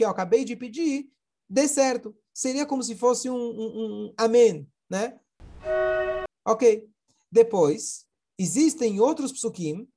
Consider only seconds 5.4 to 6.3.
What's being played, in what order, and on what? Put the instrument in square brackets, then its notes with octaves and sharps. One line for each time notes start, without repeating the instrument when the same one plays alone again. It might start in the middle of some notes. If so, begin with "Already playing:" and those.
[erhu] F#4 [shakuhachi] D#5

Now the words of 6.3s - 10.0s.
Ok. Depois, existem outros psukim